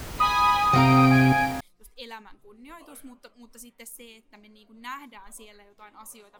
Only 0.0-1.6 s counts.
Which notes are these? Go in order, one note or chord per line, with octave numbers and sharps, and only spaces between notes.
G#5 B5 D#6
C3 C4 F5 G5 A#5 D7
G#5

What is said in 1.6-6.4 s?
just elämän kunnioitus, mutta, mutta sitten se, että me niin kuin nähdään siellä jotain asioita,